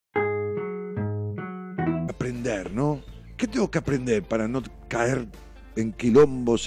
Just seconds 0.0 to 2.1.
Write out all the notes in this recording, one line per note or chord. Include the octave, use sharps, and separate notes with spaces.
G#2 G#4
F#3
G#2
F#3
E2 F#4
E4